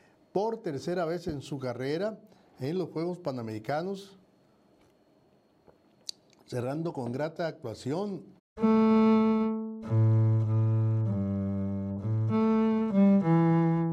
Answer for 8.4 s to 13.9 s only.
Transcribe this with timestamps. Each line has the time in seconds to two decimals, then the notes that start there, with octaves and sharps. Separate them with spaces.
8.59 A3
9.84 A2
10.45 A2
11.07 G2
11.99 A2
12.31 A3
12.92 G3
13.23 E3